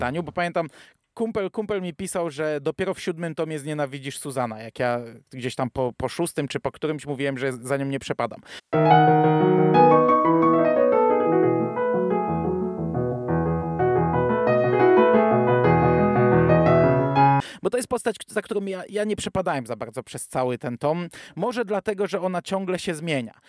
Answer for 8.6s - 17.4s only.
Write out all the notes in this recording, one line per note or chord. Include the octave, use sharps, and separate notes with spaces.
D#3 E5
G#5
D#3 F#5
D#3
D#3
F#3
D#3
B3 G#5
D#4 C#6
D#4 C#6
E3 B5
B3 C#6
D#4 E5
D#5
B3 C#5
B3 A4
D#4 G#4
G#4
E3
F#4
B2 G#4
A3
A3 B4
F#3
A3 G#4
E2
F#3 G#4
A3
E2
B2
B2
E2
E2 G#4
E2
B2 F#4
E2 G#4
B2 B4
A3 B4
B2 D#5
B2
G#4
E4 F#4
A3 B4
A3 G#4
B2
B2 B4
E2 G#4
B2
G#3
B2
E2
E2 D#5
B2 E5
C#3
C#3
C#3 G#5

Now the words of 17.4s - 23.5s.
Bo to jest postać, za którą ja, ja nie przepadałem za bardzo przez cały ten tom. Może dlatego, że ona ciągle się zmienia.